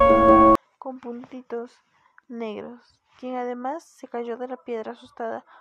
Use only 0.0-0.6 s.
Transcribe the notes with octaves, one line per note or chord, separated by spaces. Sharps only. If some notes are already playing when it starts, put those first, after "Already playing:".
Already playing: A#3 C#5
A2
A2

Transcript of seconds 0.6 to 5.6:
con puntitos negros, quien además se cayó de la piedra asustada